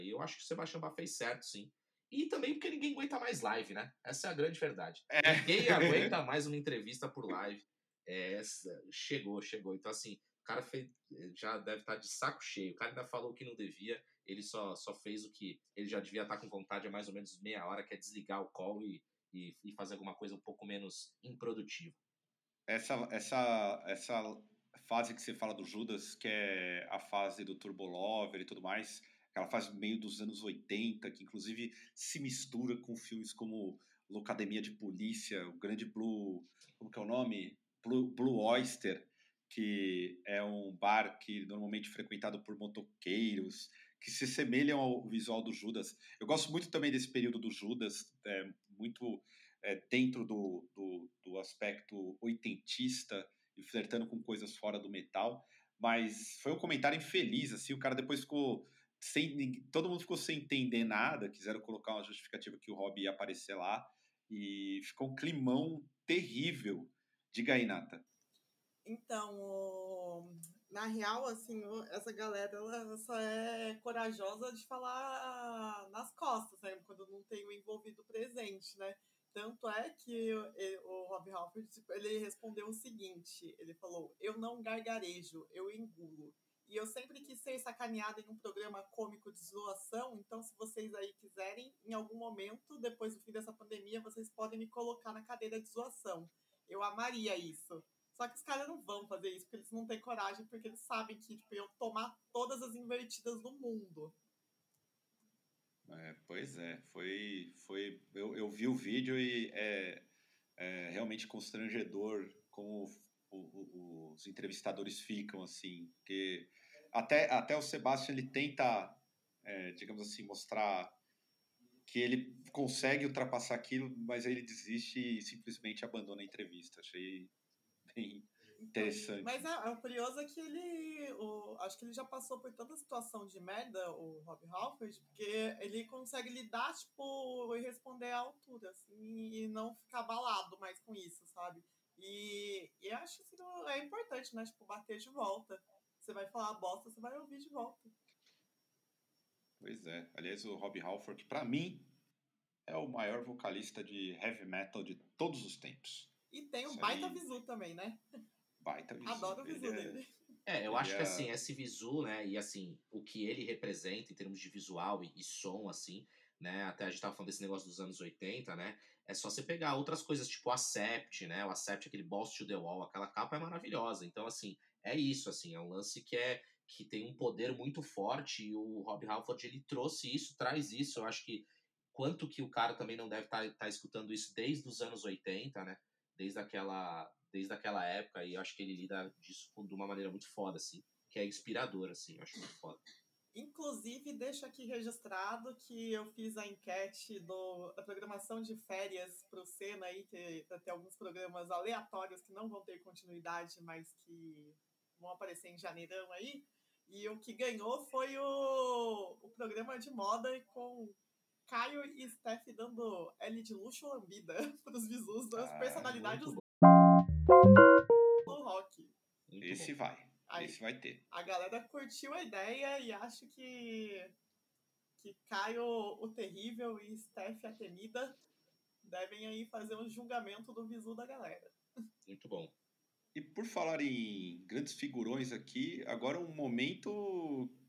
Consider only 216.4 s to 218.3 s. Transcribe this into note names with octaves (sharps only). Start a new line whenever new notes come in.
F3 C#4 D#5 F5 G5 C6
D#2
F#4 C5 F5 C6
G#2 G3 C5
E4 B4 C#5 C6 F6 F#6
A#4